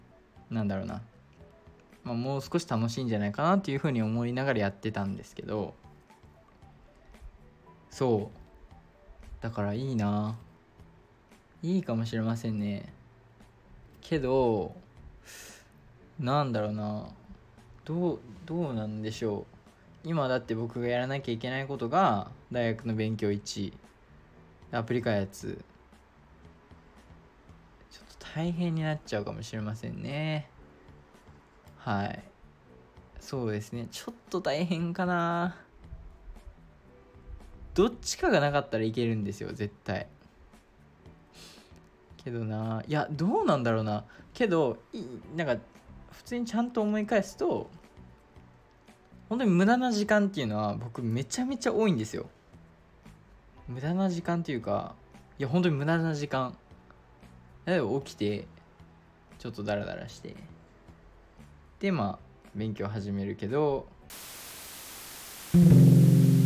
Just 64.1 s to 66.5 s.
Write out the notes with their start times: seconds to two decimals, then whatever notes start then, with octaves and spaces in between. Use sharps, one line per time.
65.54 F3
65.62 D#3
65.70 C3
65.78 D#3